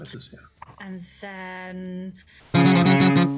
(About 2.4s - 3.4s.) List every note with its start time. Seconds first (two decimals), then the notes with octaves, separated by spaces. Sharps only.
2.55 C#3 F3
2.66 F#3
2.75 F3
2.86 C#3 F#3
3.01 F#3
3.16 F3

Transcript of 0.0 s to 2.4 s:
that misses. Yeah. And then